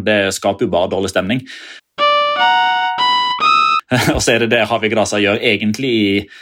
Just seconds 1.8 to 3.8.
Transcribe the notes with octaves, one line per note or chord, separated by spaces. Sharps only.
D5
F#5 A#5
B5
D#6 E6